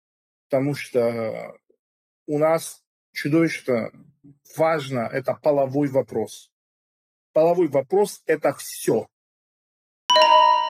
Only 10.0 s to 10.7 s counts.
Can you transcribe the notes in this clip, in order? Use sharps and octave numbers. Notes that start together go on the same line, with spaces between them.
B5
D#5
A#5